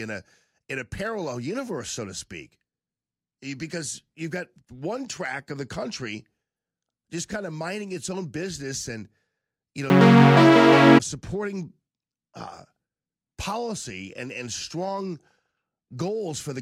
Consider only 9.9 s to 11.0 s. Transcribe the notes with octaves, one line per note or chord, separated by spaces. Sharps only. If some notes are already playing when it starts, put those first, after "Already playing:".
Already playing: C#3 F#3
A#3
C#3
E4
A#3
C#4